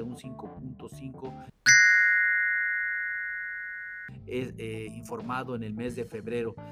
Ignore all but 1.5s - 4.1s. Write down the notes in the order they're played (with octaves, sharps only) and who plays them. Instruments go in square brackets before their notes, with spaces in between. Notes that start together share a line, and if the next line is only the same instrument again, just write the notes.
[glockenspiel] F#6 G#6 A#6 C7